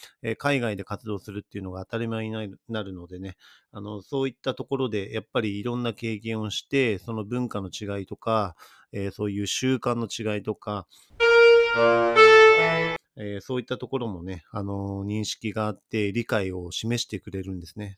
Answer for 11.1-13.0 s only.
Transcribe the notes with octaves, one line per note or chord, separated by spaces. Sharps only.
A#4
A#2
A4
E3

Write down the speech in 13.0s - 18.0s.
えーそういったところもね、あのー認識があって理解を示してくれるんですね。